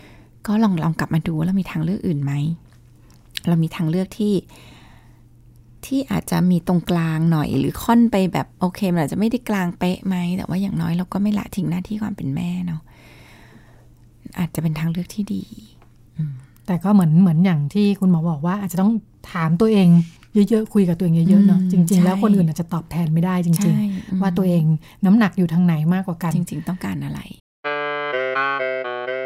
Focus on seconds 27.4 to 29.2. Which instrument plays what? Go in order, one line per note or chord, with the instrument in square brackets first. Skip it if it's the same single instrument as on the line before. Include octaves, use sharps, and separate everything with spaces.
[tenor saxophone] D3
C3
C#3
C3
B2
C3